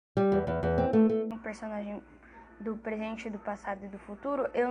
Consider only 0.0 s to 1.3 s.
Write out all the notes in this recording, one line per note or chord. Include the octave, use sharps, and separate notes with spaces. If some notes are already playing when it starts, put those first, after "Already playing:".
G3
E2
E2
E2
C4
A3
A3